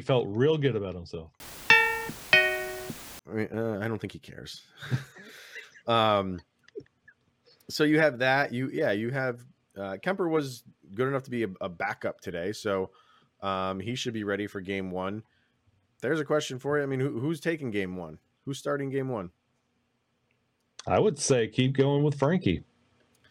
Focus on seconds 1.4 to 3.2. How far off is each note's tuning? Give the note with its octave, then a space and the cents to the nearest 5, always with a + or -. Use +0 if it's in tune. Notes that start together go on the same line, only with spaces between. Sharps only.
A#4 -40 A5 +5
F#4 +5 D#5 +0